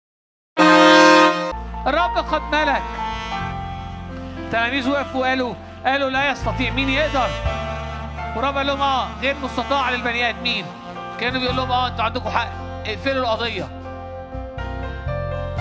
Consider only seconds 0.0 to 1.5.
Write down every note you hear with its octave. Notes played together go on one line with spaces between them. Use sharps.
F3 D#4